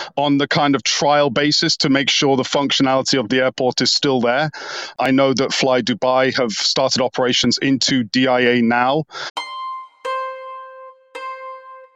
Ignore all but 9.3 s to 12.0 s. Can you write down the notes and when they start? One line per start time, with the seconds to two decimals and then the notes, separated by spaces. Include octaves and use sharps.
9.37 C6
10.05 C5
11.15 C5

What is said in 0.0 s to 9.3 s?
on the kind of trial basis to make sure the functionality of the airport is still there. I know that Fly Dubai have started operations into DIA now,